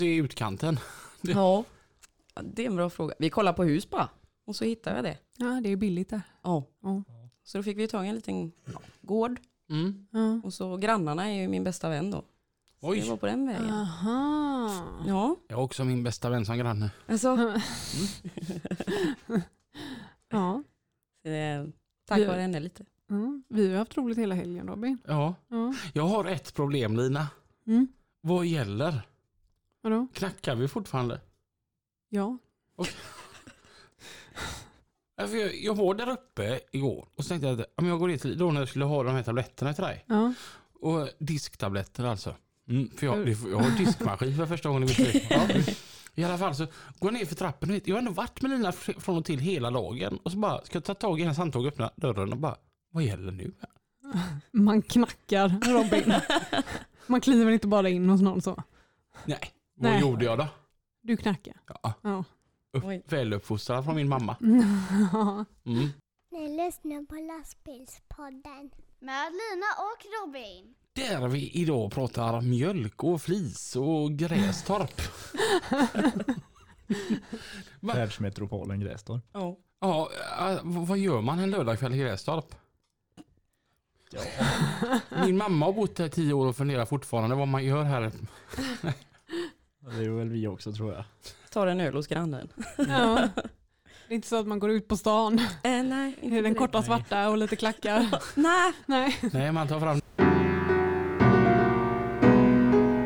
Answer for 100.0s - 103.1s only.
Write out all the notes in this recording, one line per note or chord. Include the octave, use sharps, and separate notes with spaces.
F2 D3 G3 F#4
F#4
C2 A#2 F#3 F#4
F#4
F4
F#4
C2 B2 G#3 B3
G#4